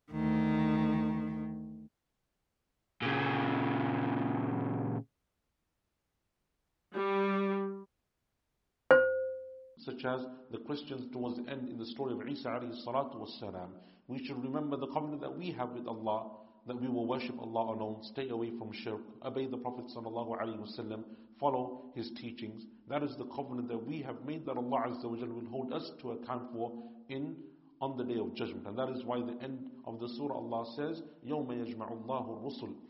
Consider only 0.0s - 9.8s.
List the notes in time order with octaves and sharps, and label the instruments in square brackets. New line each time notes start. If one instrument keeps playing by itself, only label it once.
[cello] D2 D#3
[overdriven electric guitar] A#2 C#3
[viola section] G3
[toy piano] C5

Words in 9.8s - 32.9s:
such as the Christians towards the end in the story of Isa alayhi salatu was salam, we should remember the covenant that we have with Allah that we will worship Allah alone, stay away from shirk, obey the Prophet ﷺ, follow his teachings. That is the covenant that we have made that Allah Azza wa will hold us to account for in on the day of judgment. And that is why the end of the surah Allah says, يَوْمَ يَجْمَعُ اللَّهُ الرُّسُلِ